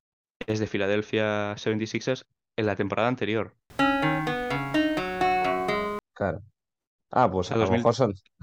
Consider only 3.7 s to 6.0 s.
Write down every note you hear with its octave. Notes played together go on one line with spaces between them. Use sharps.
C#4
D#3
B3
C#3
D#4
F#3
F#4
F#2
G#3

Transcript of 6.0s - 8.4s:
claro. Ah, pues sea, a lo 2000, mejor son,